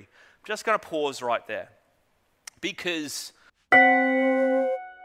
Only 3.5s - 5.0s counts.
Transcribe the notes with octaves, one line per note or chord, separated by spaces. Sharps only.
C4 C5 F#5 B6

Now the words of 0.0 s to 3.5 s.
I'm just going to pause right there because